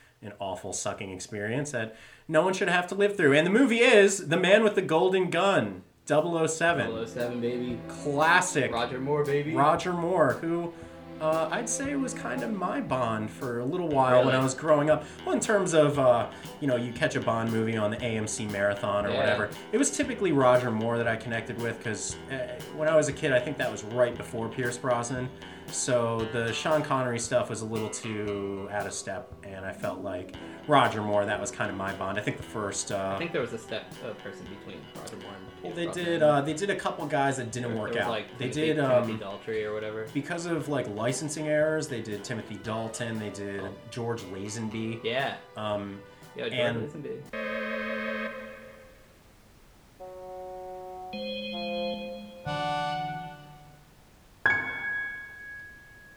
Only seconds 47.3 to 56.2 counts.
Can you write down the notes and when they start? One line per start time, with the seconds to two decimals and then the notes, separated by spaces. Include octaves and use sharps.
47.33 A3 C5 C#5 D#5
50.00 F#3
51.13 G#3 C5
51.53 F3
52.46 D3 E3 F#3 D4 F#5
54.46 G#6 C#7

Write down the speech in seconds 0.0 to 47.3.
an awful sucking experience that no one should have to live through. And the movie is The Man with the Golden Gun, 007. 007, baby. Classic. Roger Moore, baby. Roger Moore, who uh, I'd say it was kind of my Bond for a little while when I was growing up. Well, in terms of, uh, you know, you catch a Bond movie on the AMC marathon or Yeah. whatever. It was typically Roger Moore that I connected with because uh, when I was a kid, I think that was right before Pierce Brosnan. So the Sean Connery stuff was a little too out of step, and I felt like Roger Moore, that was kind of my Bond. I think the first. Uh, I think there was a step a person between Roger Moore and well, they did. Uh, they did a couple guys that didn't There work was, out. Like they Timothy- did. Timothy Um, Daltrey or whatever. because of like licensing errors, they did Timothy Dalton, they did George Lazenby, Yeah. um, Yeah, George and- Lazenby.